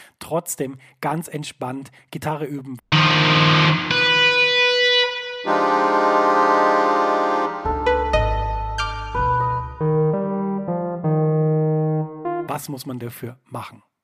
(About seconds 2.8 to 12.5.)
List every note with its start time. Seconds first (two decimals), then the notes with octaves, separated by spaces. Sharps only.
2.93 D#3 F3
3.91 B4
5.46 F3 G#3 D4 D#4 F4 G4
7.65 C#2 A#3 D4 A4
7.86 B4
8.13 G#1 D#5
8.78 D6 F6 G6
9.14 C#2 B2 B4
9.40 D#5
9.81 D#3
10.13 G3
10.68 F3
11.04 D#3
12.25 F4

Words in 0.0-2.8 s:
trotzdem ganz entspannt Gitarre üben.